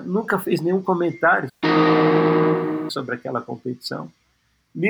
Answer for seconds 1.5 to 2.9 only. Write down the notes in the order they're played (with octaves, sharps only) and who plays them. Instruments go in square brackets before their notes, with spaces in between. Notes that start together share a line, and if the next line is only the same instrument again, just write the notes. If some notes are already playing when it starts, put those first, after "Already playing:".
[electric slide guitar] E3 D#4 F#4 A#4